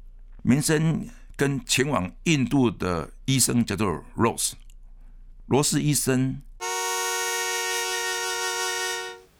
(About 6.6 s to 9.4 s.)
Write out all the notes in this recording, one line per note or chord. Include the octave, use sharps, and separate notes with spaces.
F#4 A#4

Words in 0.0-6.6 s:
民生 跟前往印度的医生叫做 Rose，罗斯医生